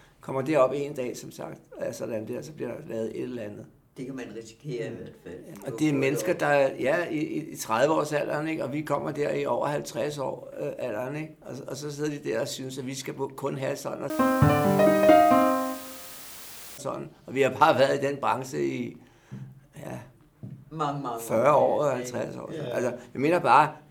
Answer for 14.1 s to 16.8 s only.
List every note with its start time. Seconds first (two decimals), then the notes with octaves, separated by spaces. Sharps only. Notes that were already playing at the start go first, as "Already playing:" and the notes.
Already playing: D#4
14.19 C4 C5
14.42 D3
14.49 D5
14.64 G3
14.79 D#5
14.87 D#4
15.03 D#5
15.09 D#4 F5
15.31 C4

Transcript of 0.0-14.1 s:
kommer derop en dag, som sagt, altså sådan der, så bliver der lavet et eller andet. Det kan man risikere i hvert fald. Ja, og det er mennesker, der er ja, i, i 30 års alderen, ikke? og vi kommer der i over 50 år øh, alderen, ikke? Og, og så sidder de der og synes, at vi skal kun have sådan og